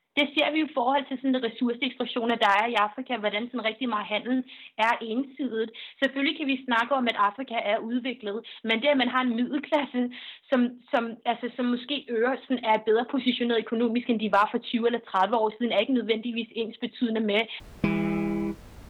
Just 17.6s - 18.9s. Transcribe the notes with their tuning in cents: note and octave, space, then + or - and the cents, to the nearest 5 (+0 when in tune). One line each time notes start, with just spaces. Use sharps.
E3 +0 G#3 -45